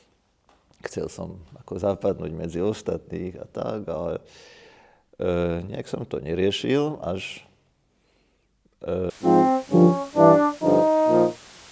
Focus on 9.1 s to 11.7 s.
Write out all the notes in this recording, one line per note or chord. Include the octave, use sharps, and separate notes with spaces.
G#2 F3 C4
G2 D3 F3 C#4
G2 E3 D4
G2 D3 F3 D#4
A#2 F3